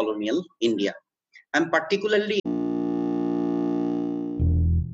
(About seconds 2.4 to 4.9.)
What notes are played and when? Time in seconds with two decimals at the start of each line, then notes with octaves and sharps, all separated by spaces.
2.45 A#1
4.39 E1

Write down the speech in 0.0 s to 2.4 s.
colonial India. I'm particularly